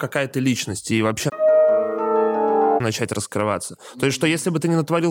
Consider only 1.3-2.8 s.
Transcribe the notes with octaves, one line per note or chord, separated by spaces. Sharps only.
D#5
A#4
A2
A4
G#5
D3
G3
F4